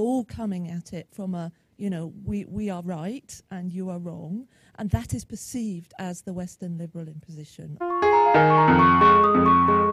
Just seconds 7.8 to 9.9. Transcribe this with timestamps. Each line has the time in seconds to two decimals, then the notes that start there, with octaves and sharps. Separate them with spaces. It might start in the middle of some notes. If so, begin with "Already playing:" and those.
Already playing: F4
7.90 C#6
8.02 G#4
8.13 A#5
8.26 F5
8.34 D#3 G#5
8.50 C#6
8.57 A#5
8.68 F2
8.79 C#6
9.01 G#3 C#6
9.24 D#6
9.34 F2
9.46 C#6
9.68 G#3 C#6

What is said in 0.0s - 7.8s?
all coming at it from a, you know, we, we are right and you are wrong. And that is perceived as the Western liberal imposition